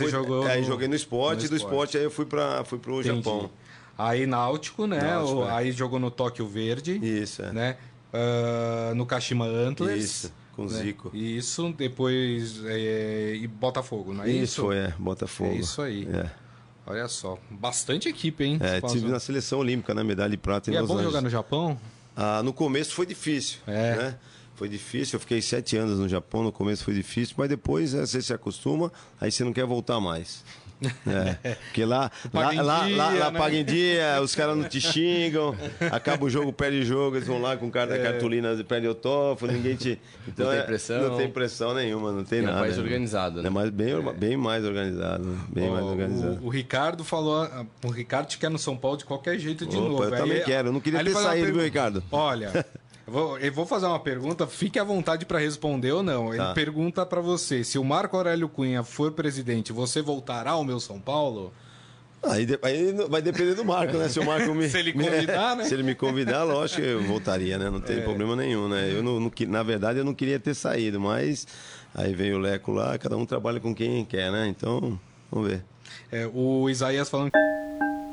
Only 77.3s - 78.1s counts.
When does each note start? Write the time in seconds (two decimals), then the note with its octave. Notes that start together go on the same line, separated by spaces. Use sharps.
77.34 D4 D#5
77.81 D4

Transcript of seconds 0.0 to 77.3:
depois- jogou. Aí joguei no esporte, no do esporte aí eu fui, pra, fui pro Entendi. Japão. Aí Náutico, né? Náutico, é. Aí jogou no Tóquio Verde. Isso, é. Né? Ah, no Kashima Antlers. Isso, com né? Zico. Isso, depois. é, e Botafogo, não é isso? Isso, é, Botafogo. É isso aí. É, Olha só. Bastante equipe, hein? é tive na seleção olímpica, na medalha de prata em E é Los bom Angeles. jogar no Japão? Ah, no começo foi difícil, É. né? Foi difícil, eu fiquei sete anos no Japão, no começo foi difícil, mas depois eh, você se acostuma, aí você não quer voltar mais. É, porque lá, Paga lá, em lá, dia, lá, lá né? paga em dia, os caras não te xingam, acaba o jogo, perde o jogo, eles vão lá com o cara É. da cartolina, perde autógrafo, ninguém te. Então, Não tem é- pressão. Não tem pressão nenhuma, não tem É nada. mais organizado, né? É mais, bem, bem mais organizado, bem mais organizado. o, o Ricardo falou. O Ricardo te quer no São Paulo de qualquer jeito de Opa, novo. eu também quero, eu não queria ter saído, viu, Ricardo? Olha. Eu vou, eu vou fazer uma pergunta, fique à vontade para responder ou não. Ele Tá. pergunta para você: se o Marco Aurélio Cunha for presidente, você voltará ao meu São Paulo? Aí, aí vai depender do Marco, né? Se o Marco me. Se ele convidar, né? Se ele me convidar, lógico que eu voltaria, né? Não É. tem problema nenhum, né? Eu não, não que- na verdade, eu não queria ter saído, mas aí veio o Leco lá, cada um trabalha com quem quer, né? Então, Vamos ver. É, o Isaías falando